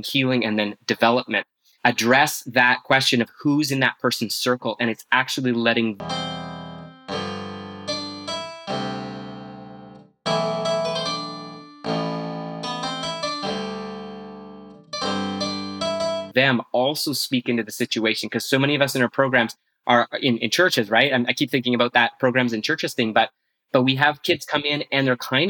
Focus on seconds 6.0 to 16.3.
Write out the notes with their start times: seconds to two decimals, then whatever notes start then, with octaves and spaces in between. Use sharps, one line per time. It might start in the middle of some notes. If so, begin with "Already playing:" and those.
Already playing: E2 B2 G3
6.10 C4 C5
7.09 G2 D3 F3
7.88 D4 D5
8.28 E4 E5
8.68 D2 C3 G3
10.26 B1 A2 E3 E4 E5
10.65 E4 E5
10.85 B4
10.95 C5
11.06 D4 D5
11.85 A1 A2 F3
12.63 B3 B4
12.83 C4 C5
13.03 E4 E5
13.23 D4 D5
13.43 D2 D3 G3
14.93 D5
15.02 G2 D3 G3 C4 C5
15.41 D4 D5
15.81 E4 E5
16.00 E4 E5